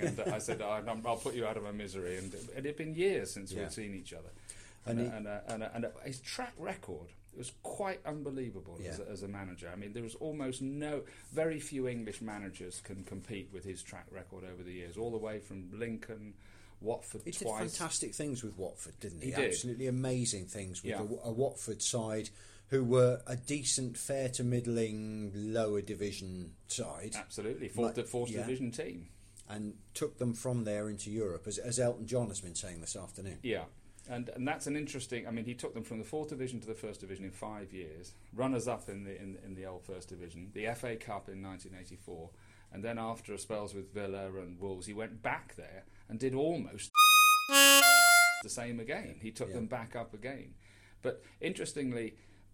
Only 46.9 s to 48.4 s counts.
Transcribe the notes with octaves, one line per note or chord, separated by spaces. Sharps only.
D#6
C#4
F5